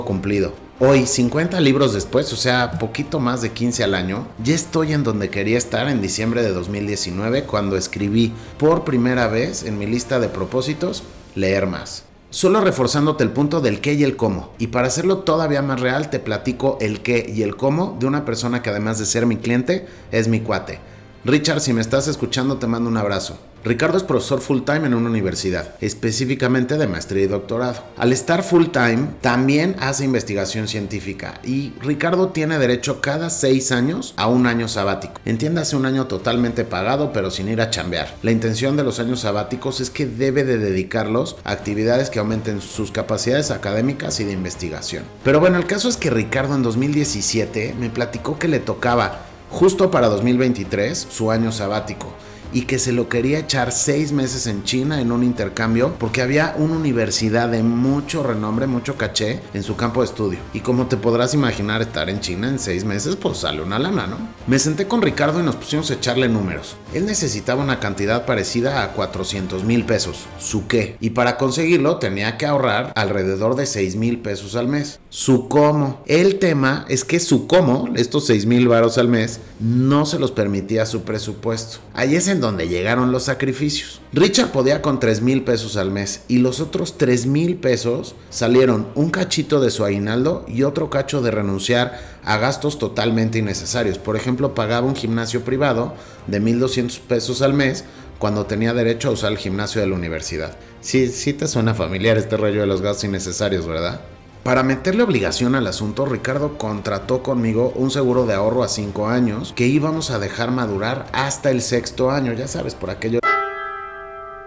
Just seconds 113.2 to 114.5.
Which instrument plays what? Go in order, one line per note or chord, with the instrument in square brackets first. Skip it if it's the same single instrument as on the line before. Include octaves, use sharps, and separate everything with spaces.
[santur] G4 G#4 E5